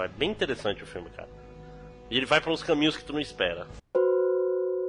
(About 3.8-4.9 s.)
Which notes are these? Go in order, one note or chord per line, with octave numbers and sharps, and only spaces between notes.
F#4 B4 C5